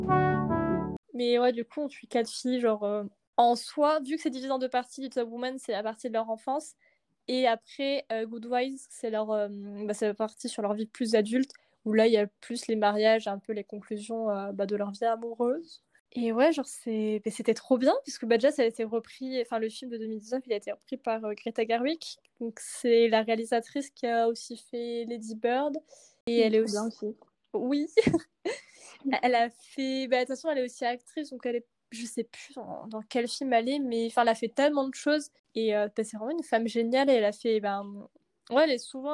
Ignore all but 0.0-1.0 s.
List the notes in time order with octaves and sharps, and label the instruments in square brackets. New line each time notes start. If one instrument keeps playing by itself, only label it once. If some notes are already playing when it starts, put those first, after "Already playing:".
Already playing: [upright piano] D2 F#3 A3
[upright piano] D3 [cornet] F#4
[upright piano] A3
[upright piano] D2 [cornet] E4
[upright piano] F#3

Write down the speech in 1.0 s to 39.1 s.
Mais ouais, du coup, on suit quatre filles, genre, euh, en soi, vu que c'est divisé en deux parties, Little Woman, c'est la partie de leur enfance. Et après, euh, Good Wise, c'est leur, bah, c'est la partie sur leur vie plus adulte où là, il y a plus les mariages, un peu les conclusions euh, bah, de leur vie amoureuse. Et ouais, genre, c'est... c'était trop bien, puisque bah, déjà, ça a été repris, enfin, le film de 2019, il a été repris par euh, Greta Gerwig. Donc, c'est la réalisatrice qui a aussi fait Lady Bird. Et elle est aussi. Bien aussi. Oui. elle a fait. Bah, de toute façon, elle est aussi actrice, donc elle est. Je sais plus dans, quel film elle est, mais enfin, elle a fait tellement de choses. Et euh, bah, c'est vraiment une femme géniale. Et elle a fait. Ben... Ouais, elle est souvent